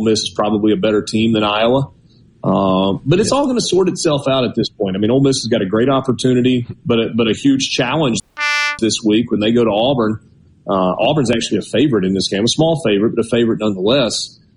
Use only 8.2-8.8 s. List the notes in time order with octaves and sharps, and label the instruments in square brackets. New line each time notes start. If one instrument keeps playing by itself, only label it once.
[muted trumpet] D4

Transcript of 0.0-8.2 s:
Miss is probably a better team than Iowa. Um, but it's all going to sort itself out at this point. I mean, Ole Miss has got a great opportunity, but a, but a huge challenge